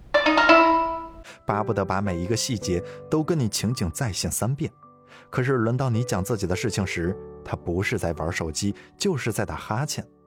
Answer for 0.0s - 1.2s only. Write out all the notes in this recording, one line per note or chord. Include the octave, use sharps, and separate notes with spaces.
D5
D#4
A#4
E4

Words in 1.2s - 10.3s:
巴不得把每一个细节都跟你情景再现三遍。可是轮到你讲自己的事情时，他不是在玩手机，就是在打哈欠，